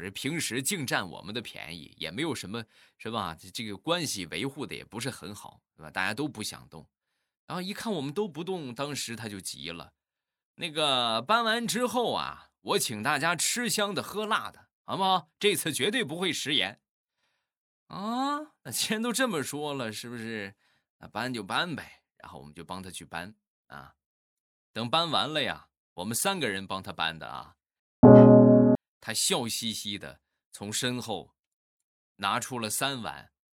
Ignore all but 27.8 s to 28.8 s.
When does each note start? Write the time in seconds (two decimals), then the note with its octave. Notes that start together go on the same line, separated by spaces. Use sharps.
28.03 B2 G#3 C#4